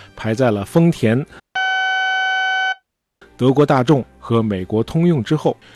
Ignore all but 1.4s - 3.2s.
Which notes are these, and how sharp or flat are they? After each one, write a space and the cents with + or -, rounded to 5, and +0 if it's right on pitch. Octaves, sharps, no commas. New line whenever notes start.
F#5 +40